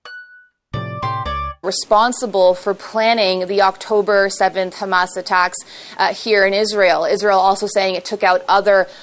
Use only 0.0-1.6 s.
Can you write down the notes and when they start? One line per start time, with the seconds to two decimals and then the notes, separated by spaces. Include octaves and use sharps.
0.05 F#6
0.74 A2 C3 F3 D5
1.02 A2 C3 G4 C6
1.25 C#2 C#5 D5